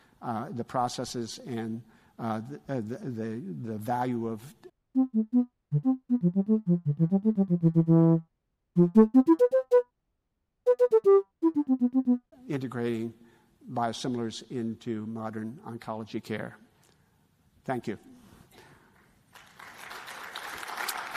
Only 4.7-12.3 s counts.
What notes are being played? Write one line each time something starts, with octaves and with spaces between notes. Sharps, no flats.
C4
A3
B3
D3
C4
B3
F3
G3
A3
F3
D3
E3
G3
A3
G3
F3
E3
E3
E3
F3
A3
C4
E4
B4
C5
B4
B4
B4
A4
G4
E4
D4
C4
B3
C4
B3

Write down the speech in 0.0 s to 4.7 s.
uh, the processes, and the, the, the value of